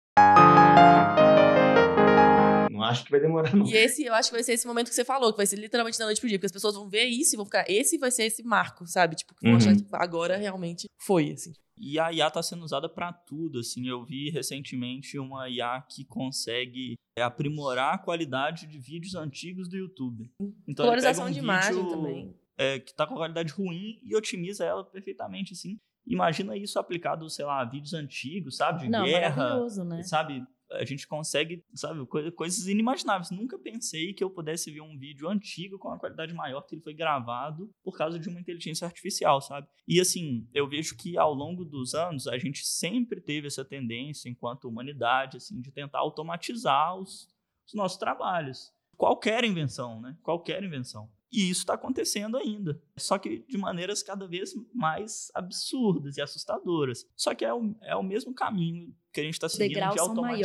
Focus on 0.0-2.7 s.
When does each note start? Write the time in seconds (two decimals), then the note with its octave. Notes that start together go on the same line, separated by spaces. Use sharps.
0.17 G2 G#5
0.36 D3 F3 D#6
0.56 G2 G#5
0.76 D3 F3 F5
0.96 G#2 F5
1.17 D#3 G#3 C4 D#5
1.37 G#2 D5
1.56 D#3 G#3 C4 C5
1.76 F2 A#4
1.96 D#3 G#3 C4 G#4
2.07 A#4
2.17 F2 G#5
2.37 D#3 G#3 C4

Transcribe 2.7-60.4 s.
Não acho que vai demorar, não. E esse, eu acho que vai ser esse momento que você falou, que vai ser literalmente da noite pro dia, porque as pessoas vão ver isso e vão ficar. Esse vai ser esse marco, sabe? Tipo, que vão Uhum. achar, tipo, agora realmente foi, assim. E a IA está sendo usada para tudo, assim, eu vi recentemente uma IA que consegue é, aprimorar a qualidade de vídeos antigos do YouTube. Então Polarização um de imagem também. é, que tá com qualidade ruim e otimiza ela perfeitamente, assim. Imagina isso aplicado, sei lá, a vídeos antigos, sabe? De Não, guerra, maravilhoso, né? sabe? A gente consegue, sabe, coisas inimagináveis. Nunca pensei que eu pudesse ver um vídeo antigo com uma qualidade maior que ele foi gravado por causa de uma inteligência artificial, sabe? E assim, eu vejo que ao longo dos anos a gente sempre teve essa tendência, enquanto humanidade, assim, de tentar automatizar os, os nossos trabalhos. Qualquer invenção, né? Qualquer invenção. E isso está acontecendo ainda. Só que de maneiras cada vez mais absurdas e assustadoras. Só que é o, é o mesmo caminho que a gente está seguindo Degraus de automatizar.